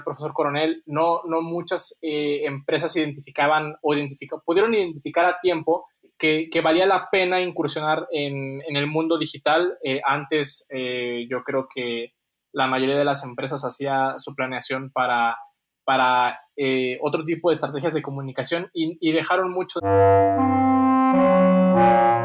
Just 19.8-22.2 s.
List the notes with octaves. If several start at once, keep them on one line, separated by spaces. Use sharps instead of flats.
G2
C4
F#3
A#2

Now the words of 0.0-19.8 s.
el profesor Coronel, no, no muchas eh, empresas identificaban o pudieron identificar a tiempo que, valía la pena incursionar en, el mundo digital. Eh, antes eh, yo creo que la mayoría de las empresas hacía su planeación para, para otro tipo de estrategias de comunicación y, y, dejaron mucho